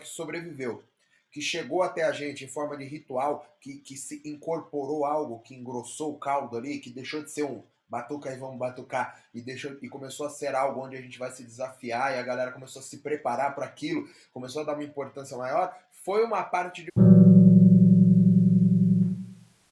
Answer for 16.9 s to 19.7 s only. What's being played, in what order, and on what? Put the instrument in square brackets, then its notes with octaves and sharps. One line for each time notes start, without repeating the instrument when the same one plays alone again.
[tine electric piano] A#2 E3 F#3 G3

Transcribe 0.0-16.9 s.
que sobreviveu, que chegou até a gente em forma de ritual, que, que se incorporou algo, que engrossou o caldo ali, que deixou de ser um, batuca e vamos batucar e deixou e começou a ser algo onde a gente vai se desafiar e a galera começou a se preparar para aquilo, começou a dar uma importância maior, foi uma parte de